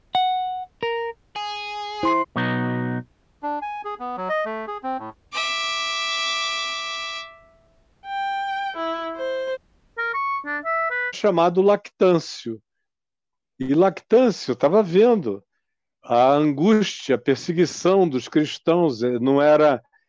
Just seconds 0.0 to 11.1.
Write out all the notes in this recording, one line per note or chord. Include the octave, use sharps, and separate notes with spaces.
F#5
A#4
G#4
E4 C5 C6 C7
B2 F#3 B3 D#4
D4
G#5
G#4
B3
F#3
D#5
A3
G#4
C4
A2
E5 D6
G5
E4
C5
A#4
C#6
D4
E5
B4